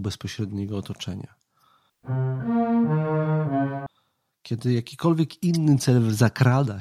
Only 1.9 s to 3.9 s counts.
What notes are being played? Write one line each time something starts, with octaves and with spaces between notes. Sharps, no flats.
C3
A#3
D#3
C#3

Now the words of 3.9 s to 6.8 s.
Kiedy jakikolwiek inny cel zakrada